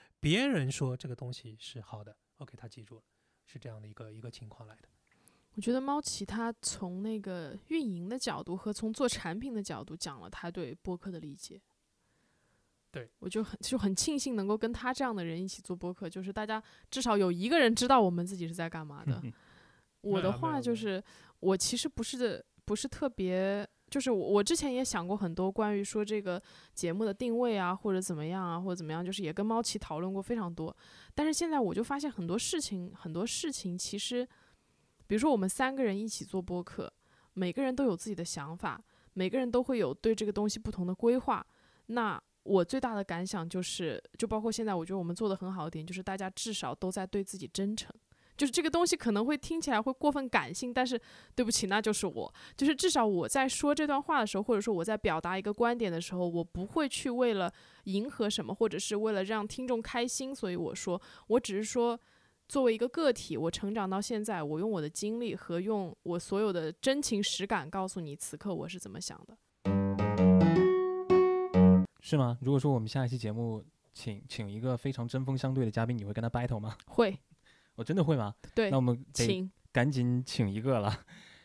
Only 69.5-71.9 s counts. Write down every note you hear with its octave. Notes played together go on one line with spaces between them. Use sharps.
G2
G#2
F#2
E3
F#4
F#4
F#2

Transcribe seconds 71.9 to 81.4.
是吗？如果说我们下一期节目 请请一个非常针锋相对的嘉宾，你会跟他 battle 吗？会，我真的会吗？对那我，们得请赶紧请一个了，